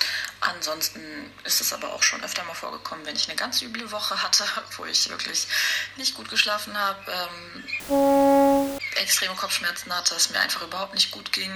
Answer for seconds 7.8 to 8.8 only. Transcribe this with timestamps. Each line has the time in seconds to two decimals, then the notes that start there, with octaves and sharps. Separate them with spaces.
7.91 C#4